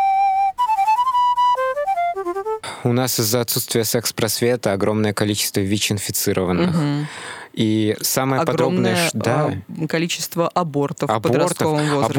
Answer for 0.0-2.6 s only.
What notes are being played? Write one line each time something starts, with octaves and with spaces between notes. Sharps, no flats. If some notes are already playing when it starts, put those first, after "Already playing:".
Already playing: G5
B5
A5
G5
A5
B5
C6
B5
B5
C5
D5
G5
F5
G4
F4
G4
A4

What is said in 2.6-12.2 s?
у нас из-за отсутствия секс-просвета огромное количество ВИЧ-инфицированных. И самое подробное... Огромное ш- Да, а, количество абортов, в абортов, подростковом возрасте.